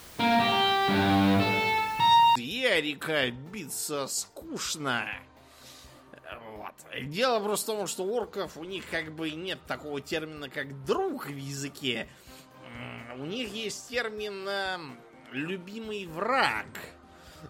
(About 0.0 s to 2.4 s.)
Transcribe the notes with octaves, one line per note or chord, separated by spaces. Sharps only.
A#3
G4
G2
A4
A#5